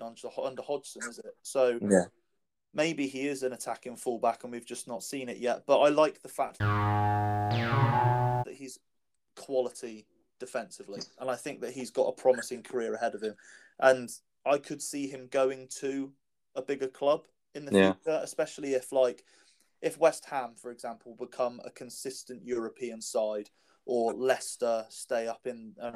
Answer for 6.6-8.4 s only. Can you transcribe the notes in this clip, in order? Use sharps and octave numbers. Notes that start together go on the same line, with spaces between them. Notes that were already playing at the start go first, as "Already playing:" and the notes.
Already playing: G#2
A#2
C#3
A#2
B2